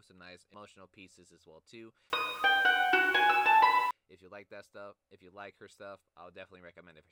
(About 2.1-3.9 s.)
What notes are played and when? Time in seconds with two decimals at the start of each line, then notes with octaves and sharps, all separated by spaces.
2.13 D#6
2.44 G5
2.65 F#5
2.93 F#4
3.14 G#5
3.29 E6
3.46 A5
3.62 B5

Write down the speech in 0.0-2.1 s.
Some nice emotional pieces as well too.